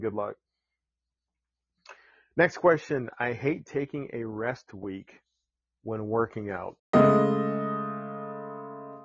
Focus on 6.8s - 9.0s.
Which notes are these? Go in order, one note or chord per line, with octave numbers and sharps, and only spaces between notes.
C#3 G#3 A3 D#5